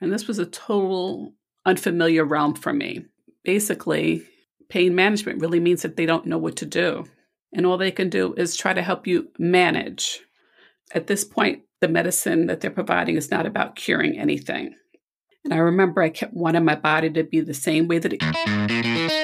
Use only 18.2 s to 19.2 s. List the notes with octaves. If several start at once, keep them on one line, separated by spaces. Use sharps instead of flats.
D#2
E4
G#2
A#2
A#2
E3
D#4